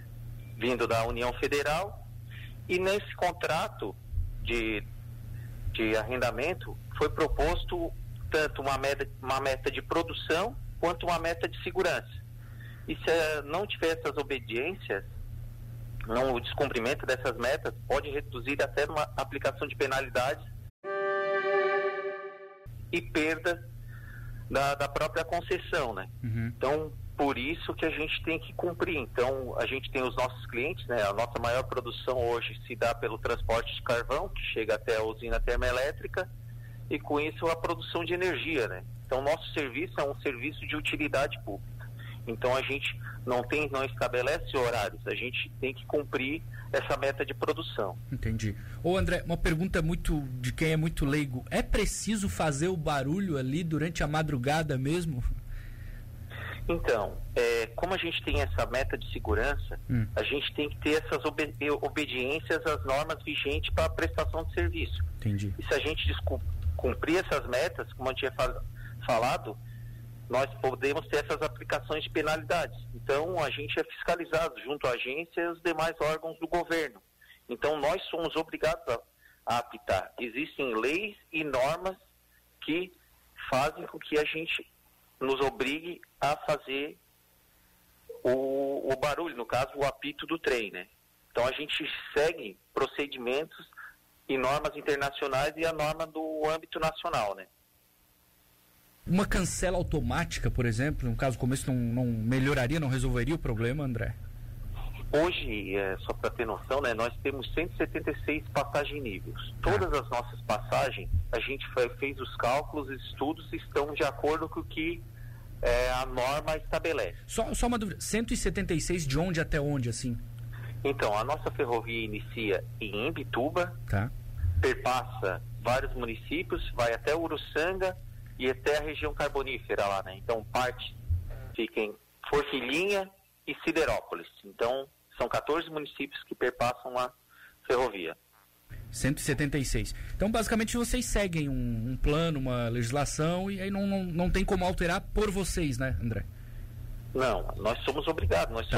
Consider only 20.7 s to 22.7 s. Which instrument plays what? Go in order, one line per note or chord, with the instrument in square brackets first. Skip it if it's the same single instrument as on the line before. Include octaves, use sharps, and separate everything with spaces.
[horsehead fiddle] G4 D5